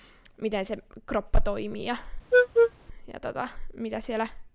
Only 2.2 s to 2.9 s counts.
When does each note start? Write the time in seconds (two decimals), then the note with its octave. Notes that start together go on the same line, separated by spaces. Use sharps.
2.32 B4
2.56 A#4